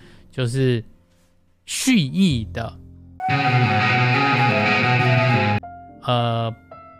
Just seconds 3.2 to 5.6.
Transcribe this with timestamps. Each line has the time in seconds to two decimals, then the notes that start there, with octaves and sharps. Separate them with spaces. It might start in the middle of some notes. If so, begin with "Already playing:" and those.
Already playing: F#5
3.29 C#3
3.46 B2
3.63 G#2
3.80 B2
3.97 B2
4.14 C#3 G#5
4.31 B2
4.37 G#5
4.48 G#2 E5
4.60 F#5
4.66 B2
4.83 B2 F#5
4.99 B2 F#5
5.05 E5
5.17 B2
5.28 G#5
5.33 G#2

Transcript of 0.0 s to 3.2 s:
就是。蓄意的，